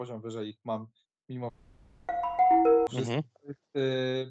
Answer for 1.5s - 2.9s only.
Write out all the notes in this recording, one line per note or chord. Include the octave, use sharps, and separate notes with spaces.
F5
B5
F#5
E4
A#4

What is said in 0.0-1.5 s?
poziom wyżej ich mam mimo